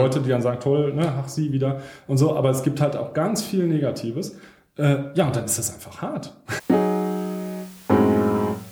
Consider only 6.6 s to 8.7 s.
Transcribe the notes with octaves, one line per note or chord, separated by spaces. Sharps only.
F#3 D#4 G#4
F#2 A2 F#3 G#3 C4 D#4